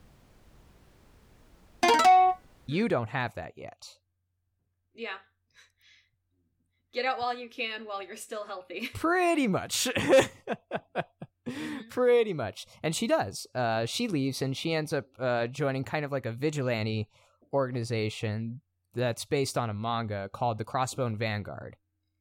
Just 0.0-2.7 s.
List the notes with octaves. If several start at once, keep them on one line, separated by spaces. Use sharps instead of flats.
F4
A#4
D#4
E5
F#4